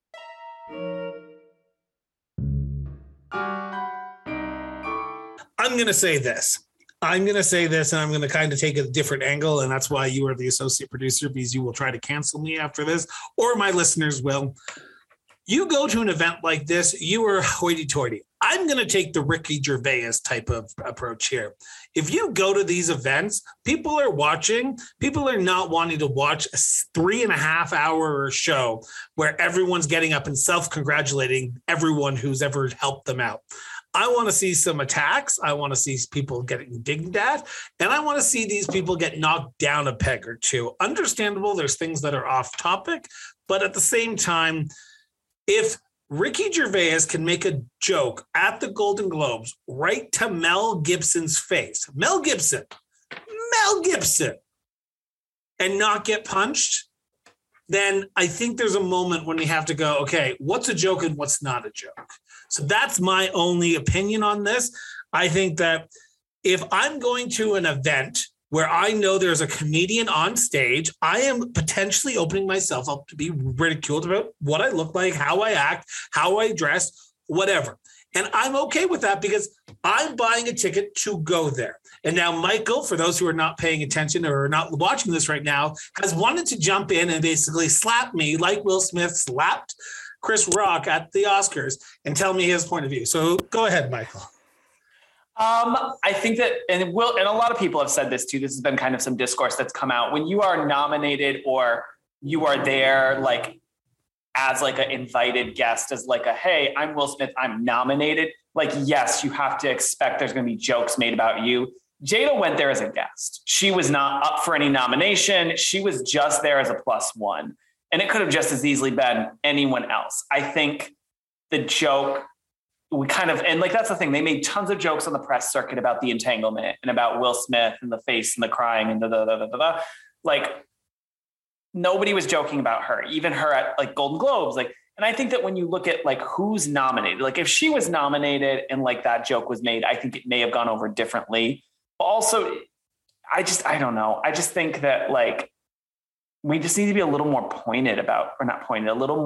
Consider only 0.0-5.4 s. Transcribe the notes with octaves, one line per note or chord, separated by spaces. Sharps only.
E5 A#5
F3 D#4 A#4 C#5
C#2
G3 F#4 G#5 D6 F6
F#5 B5 G6
C2 D#4 D7
E4 A4 G5 C#6 D6 D7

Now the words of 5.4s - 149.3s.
I'm going to say this. I'm going to say this, and I'm going to kind of take a different angle. And that's why you are the associate producer, because you will try to cancel me after this, or my listeners will. You go to an event like this, you are hoity toity. I'm going to take the Ricky Gervais type of approach here. If you go to these events, people are watching, people are not wanting to watch a three and a half hour show where everyone's getting up and self congratulating everyone who's ever helped them out. I want to see some attacks. I want to see people getting indignant at, and I want to see these people get knocked down a peg or two. Understandable, there's things that are off topic, but at the same time, if Ricky Gervais can make a joke at the Golden Globes right to Mel Gibson's face, Mel Gibson, Mel Gibson, and not get punched, then I think there's a moment when we have to go, okay, what's a joke and what's not a joke? So that's my only opinion on this. I think that if I'm going to an event where I know there's a comedian on stage, I am potentially opening myself up to be ridiculed about what I look like, how I act, how I dress, whatever. And I'm okay with that because I'm buying a ticket to go there. And now, Michael, for those who are not paying attention or are not watching this right now, has wanted to jump in and basically slap me like Will Smith slapped Chris Rock at the Oscars and tell me his point of view. So go ahead, Michael. Um, I think that, and will, and a lot of people have said this too. This has been kind of some discourse that's come out when you are nominated or you are there, like as like an invited guest, as like a hey, I'm Will Smith, I'm nominated. Like, yes, you have to expect there's going to be jokes made about you. Jada went there as a guest. She was not up for any nomination. She was just there as a plus one. And it could have just as easily been anyone else. I think the joke, we kind of, and like that's the thing, they made tons of jokes on the press circuit about the entanglement and about Will Smith and the face and the crying and da. Like nobody was joking about her, even her at like Golden Globes. Like, and I think that when you look at like who's nominated, like if she was nominated and like that joke was made, I think it may have gone over differently. But also, I just, I don't know. I just think that like we just need to be a little more pointed about, or not pointed, a little